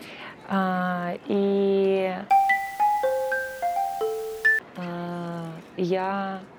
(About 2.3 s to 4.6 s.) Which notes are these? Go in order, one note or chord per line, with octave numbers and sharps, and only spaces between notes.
G5
B6
G#5
C5
G6
F5
G5
A4
A6